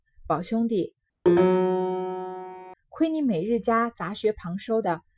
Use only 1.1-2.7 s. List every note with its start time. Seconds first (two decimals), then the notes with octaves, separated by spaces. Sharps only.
1.26 F3
1.37 F#3